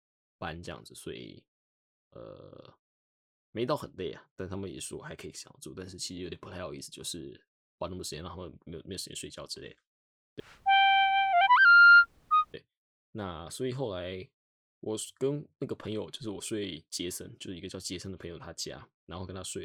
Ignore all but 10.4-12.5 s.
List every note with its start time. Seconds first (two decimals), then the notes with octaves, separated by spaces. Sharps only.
10.66 G5
11.33 F5
11.41 G5
11.49 B5
11.57 G6
11.65 F6
12.31 D#6